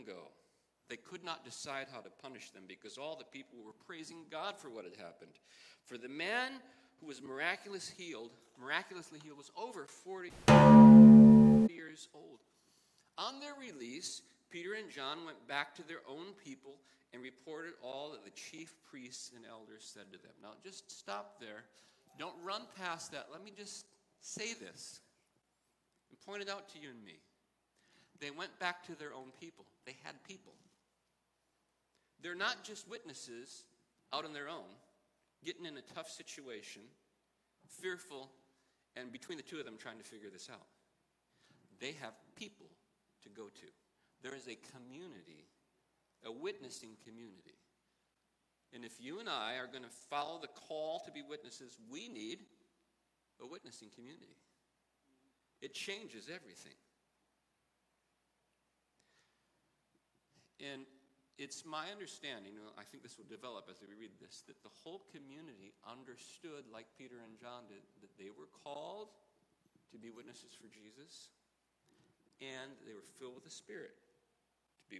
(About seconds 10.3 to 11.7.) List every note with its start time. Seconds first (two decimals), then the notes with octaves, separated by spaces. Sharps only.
10.48 D2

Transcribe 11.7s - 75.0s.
years old. On their release, Peter and John went back to their own people and reported all that the chief priests and elders said to them. Now, just stop there. Don't run past that. Let me just say this and point it out to you and me. They went back to their own people, they had people. They're not just witnesses out on their own, getting in a tough situation, fearful, and between the two of them trying to figure this out. They have people to go to. There is a community, a witnessing community. And if you and I are going to follow the call to be witnesses, we need a witnessing community. It changes everything. And it's my understanding, I think this will develop as we read this, that the whole community understood, like Peter and John did, that they were called to be witnesses for Jesus and they were filled with the Spirit to be